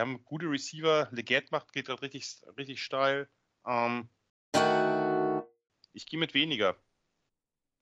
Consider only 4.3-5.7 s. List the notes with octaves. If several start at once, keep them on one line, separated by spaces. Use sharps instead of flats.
D2 D#3 A3 F#4 C5 F#5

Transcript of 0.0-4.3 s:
haben gute Receiver. Leggett macht geht gerade richtig, richtig steil. Ähm,